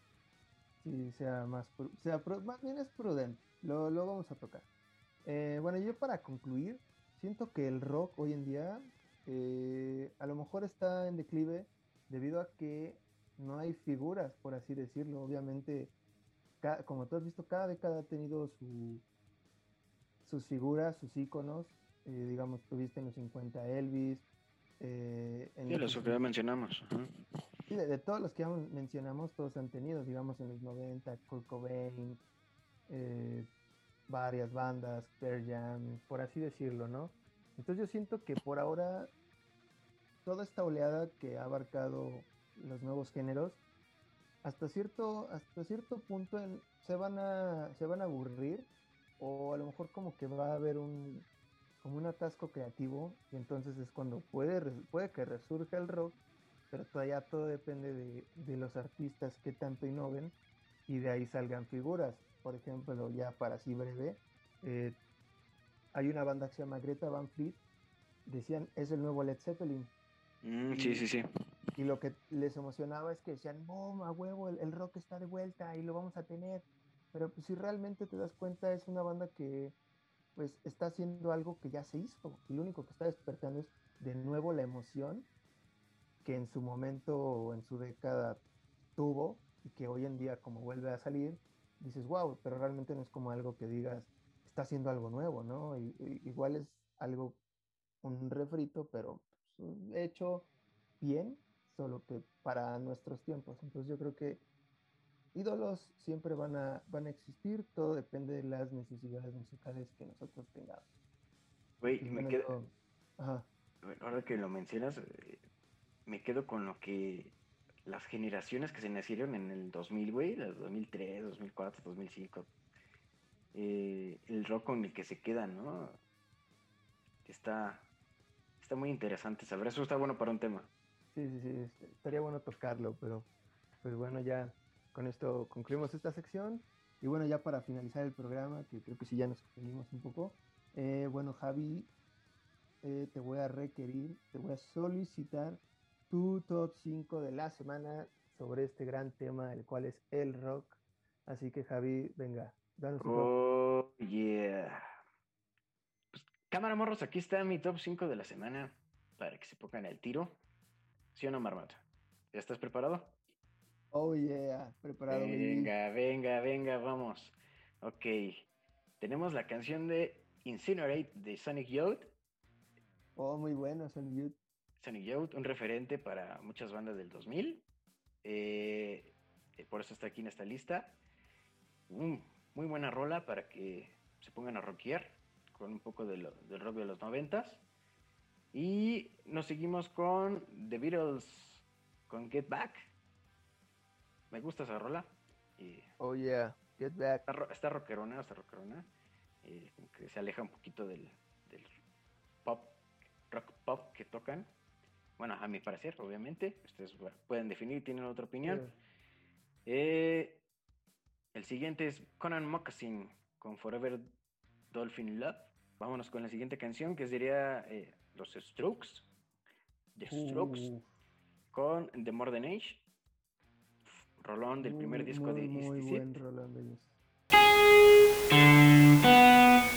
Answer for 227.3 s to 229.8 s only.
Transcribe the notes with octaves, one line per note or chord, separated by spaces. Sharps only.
G#4
D3
B3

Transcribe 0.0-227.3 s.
si sea más, sea, más bien es prudente, lo, lo vamos a tocar. Eh, bueno, yo para concluir, siento que el rock hoy en día eh, a lo mejor está en declive debido a que no hay figuras, por así decirlo. Obviamente, como tú has visto, cada década ha tenido su, sus figuras, sus íconos, eh, digamos, tuviste en los 50 Elvis. Eh, en sí, los que ya mencionamos. Sí, de, todos los que ya mencionamos, todos han tenido, digamos, en los 90, Kurt Cobain, eh, varias bandas, Pearl Jam, por así decirlo, ¿no? Entonces yo siento que por ahora toda esta oleada que ha abarcado los nuevos géneros, hasta cierto, hasta cierto punto se, van a, se van a aburrir o a lo mejor como que va a haber un, como un atasco creativo y entonces es cuando puede, puede que resurja el rock, pero todavía todo depende de, los artistas que tanto innoven y de ahí salgan figuras. Por ejemplo, ya para así breve, eh, hay una banda que se llama Greta Van Fleet, decían es el nuevo Led Zeppelin. Mm, sí, sí, sí. Y lo que les emocionaba es que decían, boom, a huevo, el, el, rock está de vuelta y lo vamos a tener. Pero pues si realmente te das cuenta, es una banda que pues está haciendo algo que ya se hizo. Y lo único que está despertando es de nuevo la emoción que en su momento o en su década tuvo y que hoy en día como vuelve a salir, dices, wow, pero realmente no es como algo que digas, está haciendo algo nuevo, ¿no? Y, igual es algo, un refrito, pero pues, hecho bien, solo que para nuestros tiempos. Entonces yo creo que ídolos siempre van a, van a existir, todo depende de las necesidades musicales que nosotros tengamos. Güey, me quedo... Ahora que lo mencionas, eh, me quedo con lo que las generaciones que se nacieron en el 2000, güey, 2003, 2004, 2005, el rock con el que se quedan, ¿no? Está, está muy interesante saber, eso está bueno para un tema. Sí, sí, sí, estaría bueno tocarlo, pero pues bueno, ya con esto concluimos esta sección. Y bueno, ya para finalizar el programa, que creo que sí ya nos extendimos un poco. Eh, bueno, Javi, eh, te voy a requerir, te voy a solicitar tu top 5 de la semana sobre este gran tema, el cual es el rock. Así que Javi, venga, danos un Oh, yeah. Pues, cámara morros, aquí está mi top 5 de la semana para que se pongan al tiro. ¿Sí o no, Marmota? ¿Ya estás preparado? Oh, yeah, preparado. Venga, venga, venga, vamos. Ok. Tenemos la canción de Incinerate de Sonic Youth. Oh, muy bueno, Sonic Youth. Sonic Youth, un referente para muchas bandas del 2000. Eh, eh, por eso está aquí en esta lista. Mm, muy buena rola para que se pongan a rockear con un poco de lo- del rock de los noventas. Y nos seguimos con The Beatles, con Get Back. Me gusta esa rola. Oh, yeah, get back. está, está rockerona, está rockerona. eh, que se aleja un poquito del, del pop, rock pop que tocan. Bueno, a mi parecer, obviamente. Ustedes pueden definir, tienen otra opinión. Eh, el siguiente es Conan Moccasin con Forever Dolphin Love. Vámonos con la siguiente canción que sería eh, Los Strokes. The Strokes Uh, con The Modern Age. Rolón del primer muy, disco de muy, Muy buen Roland Ellis.